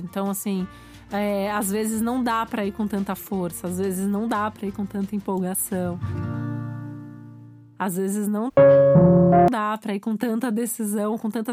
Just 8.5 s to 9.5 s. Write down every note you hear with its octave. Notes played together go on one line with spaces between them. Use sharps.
C#3 C#5
F3
F4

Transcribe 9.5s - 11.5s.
dá para ir com tanta decisão, com tanta